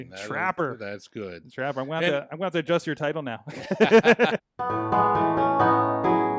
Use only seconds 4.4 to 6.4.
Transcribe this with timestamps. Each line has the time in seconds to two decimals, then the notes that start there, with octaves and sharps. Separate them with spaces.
4.59 B3
4.70 A2 A3
4.92 G#3 B3
5.15 E3 A3
5.37 A3 C#4
5.59 A2 B3 D#4
6.04 F#3 E4 G#4